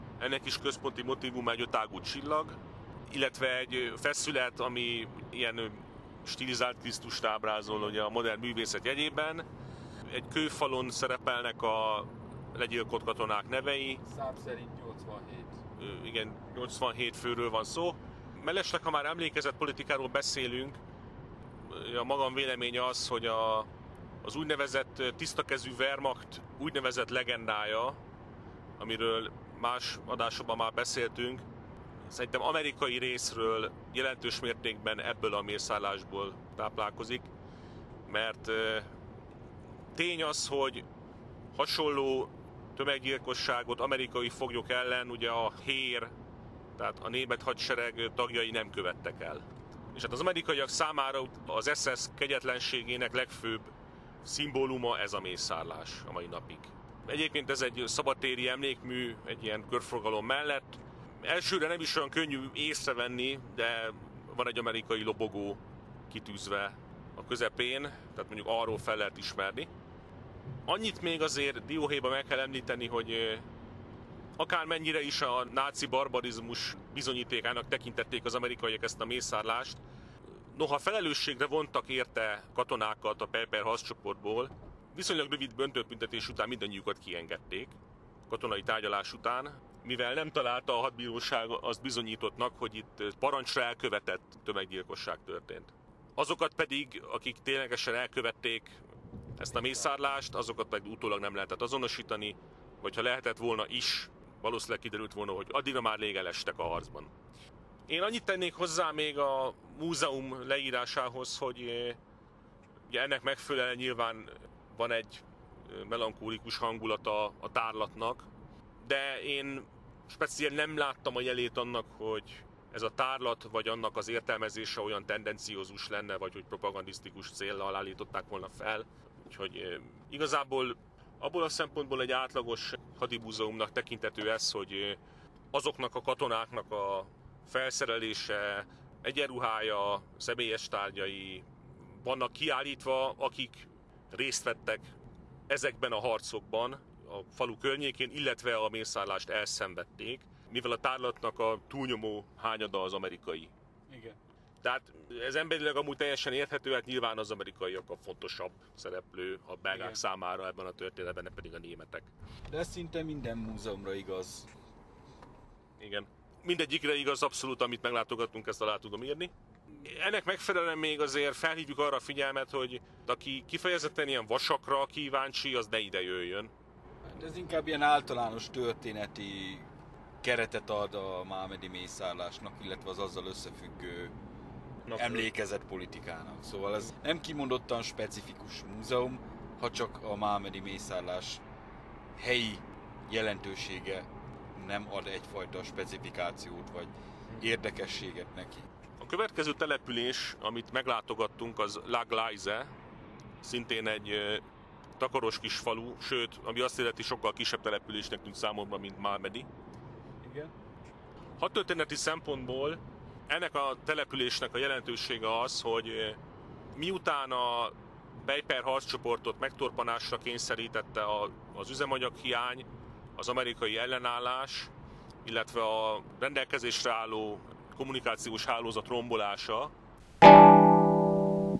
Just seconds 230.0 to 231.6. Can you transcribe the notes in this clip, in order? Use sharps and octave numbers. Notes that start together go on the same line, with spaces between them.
E3 G3 D4 G#5 A5